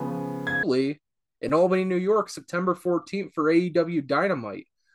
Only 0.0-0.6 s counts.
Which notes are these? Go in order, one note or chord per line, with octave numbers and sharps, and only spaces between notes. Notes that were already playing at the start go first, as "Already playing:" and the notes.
Already playing: C#3 F3 B3
G#6